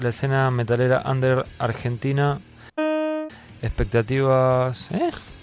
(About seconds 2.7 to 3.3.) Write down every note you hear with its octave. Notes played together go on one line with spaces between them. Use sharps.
D#4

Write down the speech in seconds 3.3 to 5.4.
expectativas... ¿Eh?